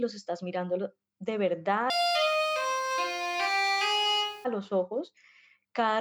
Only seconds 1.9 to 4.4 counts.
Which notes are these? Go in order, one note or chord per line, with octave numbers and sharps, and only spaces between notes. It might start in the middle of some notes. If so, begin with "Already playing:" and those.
Already playing: F5
D#5
C5
F4
G4
G#4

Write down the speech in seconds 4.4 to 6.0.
a los ojos. Cada